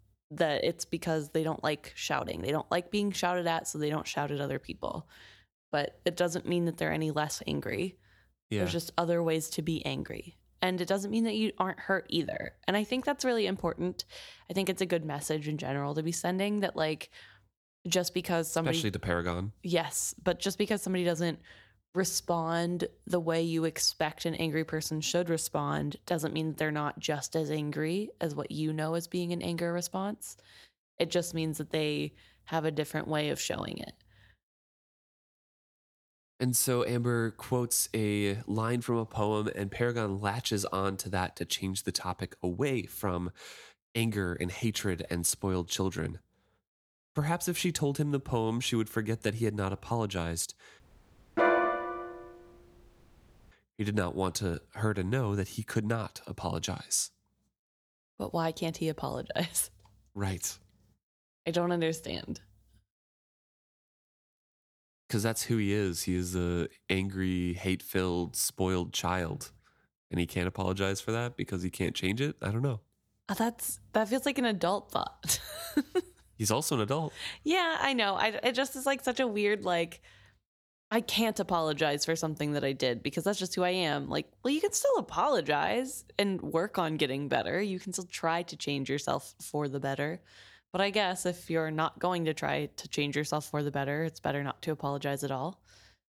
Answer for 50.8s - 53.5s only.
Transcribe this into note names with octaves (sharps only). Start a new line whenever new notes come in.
E4 F4 B4 D5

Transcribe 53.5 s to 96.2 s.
He did not want to, her to know that he could not apologize. But why can't he apologize? Right. I don't understand. Because that's who he is. He is a angry, hate filled, spoiled child. And he can't apologize for that because he can't change it. I don't know. Uh, That's that feels like an adult thought. He's also an adult. yeah, I know. I it just is like such a weird like I can't apologize for something that I did because that's just who I am. Like, well, you can still apologize and work on getting better. You can still try to change yourself for the better. But I guess if you're not going to try to change yourself for the better, it's better not to apologize at all.